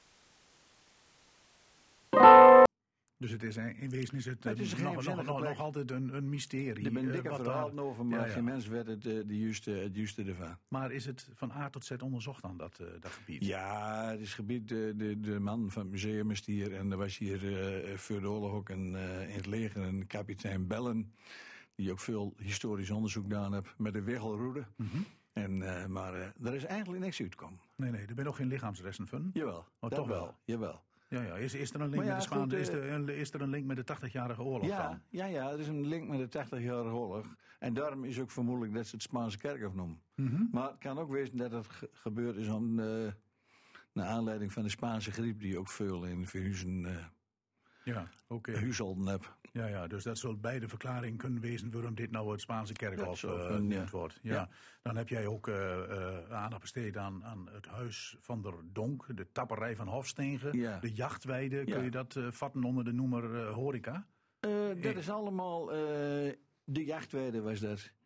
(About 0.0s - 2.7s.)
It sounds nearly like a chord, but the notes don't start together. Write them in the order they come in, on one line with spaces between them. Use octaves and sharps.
C5 D#5 B3 A4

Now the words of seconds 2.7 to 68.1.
Dus het is, in wezen is het, Het is eh, nog, nog, nog, nog altijd een, een mysterie. Er zijn eh, dikke wat verhalen over, maar Ja, ja. geen mens werd het, eh, de juiste, het juiste ervan. Maar is het van A tot Z onderzocht aan dat, eh, dat gebied? Ja, het is gebied, de, de, de man van het museum is hier. En er was hier eh, voor de oorlog ook een, in het leger een kapitein Bellen. Die ook veel historisch onderzoek gedaan heeft met de Wiggelroede. Mhm. en, eh, maar eh, er is eigenlijk niks uitgekomen. Nee, nee, er zijn nog geen lichaamsresten van. Jawel, Oh, dat toch wel? Jawel. Ja, ja. Is, is er een link ja, met de Spaanse, is, eh, er een, is er een link met de 80-jarige oorlog dan? Ja, ja, ja, er is een link met de 80-jarige oorlog. En daarom is ook vermoedelijk dat ze het Spaanse kerkhof noemen. Mhm. Maar het kan ook wezen dat het ge- gebeurd is om, eh, naar aanleiding van de Spaanse griep... die ook veel in Verhuizen eh Ja, oké. huishouden heb. Ja, ja, dus dat zal beide verklaringen kunnen wezen waarom dit nou het Spaanse kerkhof zou eh, ja. genoemd wordt. Ja. Ja. Dan heb jij ook eh, eh, aandacht besteed aan, aan het huis van der Donk, de tapperij van Hofstegen, Ja. de jachtweide. Kun je dat vatten onder de noemer horeca? Dat is allemaal... de jachtweide was dat.